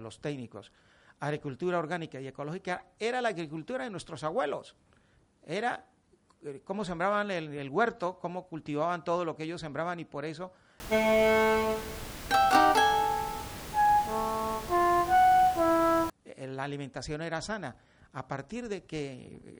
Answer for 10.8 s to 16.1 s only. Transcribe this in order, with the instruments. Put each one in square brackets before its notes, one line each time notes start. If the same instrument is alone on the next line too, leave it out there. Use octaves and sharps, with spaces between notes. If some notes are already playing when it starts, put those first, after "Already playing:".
[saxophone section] A3
[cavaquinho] E5 G5
D#4 G4 F#5
A4 G#5
[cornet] G#5
A3
F4
F#5
E4